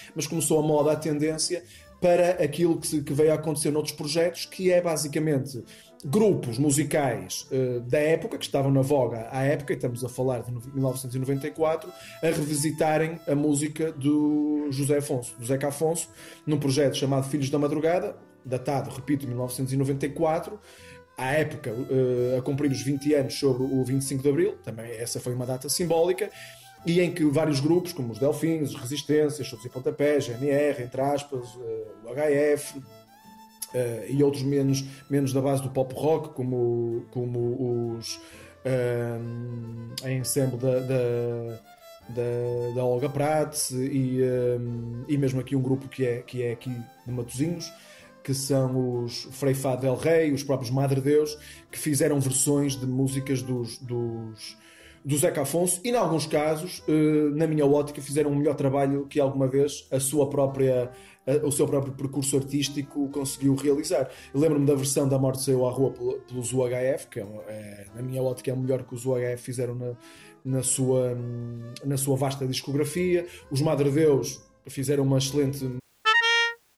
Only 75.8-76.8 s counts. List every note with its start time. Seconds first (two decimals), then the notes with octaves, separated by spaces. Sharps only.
76.06 A4
76.14 A#5
76.22 A#4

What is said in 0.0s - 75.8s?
mas começou a moda, a tendência para aquilo que, que veio a acontecer noutros projetos, que é basicamente grupos musicais uh, da época, que estavam na voga à época, e estamos a falar de 1994, a revisitarem a música do José Afonso, do Zeca Afonso, num projeto chamado Filhos da Madrugada, datado, repito, 1994, à época, uh, a cumprir os 20 anos sobre o 25 de Abril, também essa foi uma data simbólica, e em que vários grupos, como os Delfins, Resistências, Chutes e Pontapés, GNR, entre aspas, uh, o HF uh, e outros menos, menos da base do pop rock, como, como os uh, em ensemble da, da, da, da Olga Prats e, um, e mesmo aqui um grupo que é, que é aqui de Matozinhos, que são os Frei Fá del Rei, os próprios Madre Deus, que fizeram versões de músicas dos, dos, do Zeca Afonso e, em alguns casos, uh, na minha ótica, fizeram um melhor trabalho que alguma vez a sua própria o seu próprio percurso artístico conseguiu realizar. Lembro-me da versão da Morte Saiu à Rua pelos UHF, que é, é, na minha ótica é melhor que os UHF fizeram na, na, sua, na sua vasta discografia. Os Madre Deus fizeram uma excelente